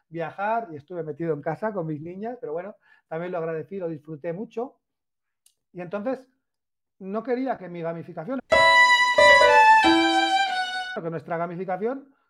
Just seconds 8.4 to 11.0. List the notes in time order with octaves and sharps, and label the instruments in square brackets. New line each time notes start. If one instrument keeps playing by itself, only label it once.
[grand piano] C#5 E5 [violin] B5
[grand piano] D5 [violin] B5
[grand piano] C#5
B4 D5
[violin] A5
[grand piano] E4 [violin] G5
[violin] F#5